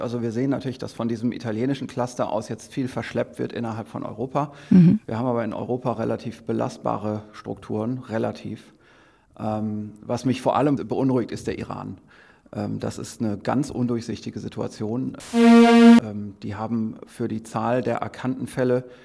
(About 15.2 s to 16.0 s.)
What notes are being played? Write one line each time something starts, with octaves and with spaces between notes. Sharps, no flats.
A#3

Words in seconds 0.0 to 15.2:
Also wir sehen natürlich, dass von diesem italienischen Cluster aus jetzt viel verschleppt wird innerhalb von Europa. Mhm. Wir haben aber in Europa relativ belastbare Strukturen, relativ. Ähm, was mich vor allem beunruhigt, ist der Iran. Ähm, das ist eine ganz undurchsichtige Situation.